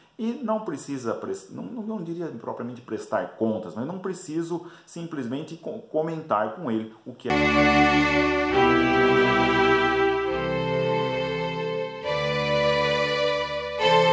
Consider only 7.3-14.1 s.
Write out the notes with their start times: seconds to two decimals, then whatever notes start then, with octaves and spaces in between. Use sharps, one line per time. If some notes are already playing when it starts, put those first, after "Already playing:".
Already playing: D2 D3 D4 F#4
8.52 C2 B2 E4 G4
10.28 C2 C3 E3 A4 C5
12.04 D2 D3 B4 D5
13.80 C3 E3 A4 C5